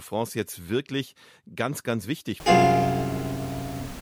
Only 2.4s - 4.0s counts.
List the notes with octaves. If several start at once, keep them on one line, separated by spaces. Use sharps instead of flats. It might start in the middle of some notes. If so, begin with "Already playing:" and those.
C2 F#2 F4 G#4